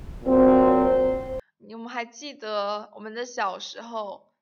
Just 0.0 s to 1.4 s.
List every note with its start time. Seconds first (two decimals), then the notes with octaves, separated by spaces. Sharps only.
0.23 A#2 F#3 C4
0.68 C5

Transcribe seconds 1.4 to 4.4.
你们还记得我们的小时候？